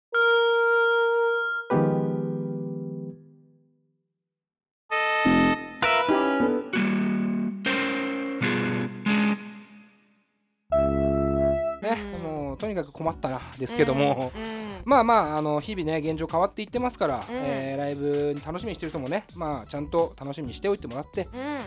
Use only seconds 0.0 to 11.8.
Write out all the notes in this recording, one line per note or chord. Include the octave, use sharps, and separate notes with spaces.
A#4 F6
D#3 F3 G#3 B3 G4 B4
A4 D#5
F1
F4 A#4 B4 E5 F7
C#4 D#4 E4 G4
B3 D4 A4
G3 A#3 F#4
C#4 A#4 C5 G5
B2 G3 B3 F4 G#4
G#3 C#4 D4 G#4
C#2 E5